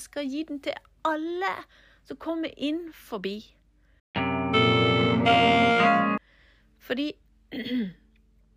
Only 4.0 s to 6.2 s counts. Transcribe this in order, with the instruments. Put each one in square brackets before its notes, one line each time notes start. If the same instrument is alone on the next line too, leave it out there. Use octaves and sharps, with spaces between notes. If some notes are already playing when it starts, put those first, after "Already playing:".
[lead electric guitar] F#2 C3
[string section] A#2 F3 [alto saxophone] A4
[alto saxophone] A#3 [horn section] F5
[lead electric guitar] G#3 C#4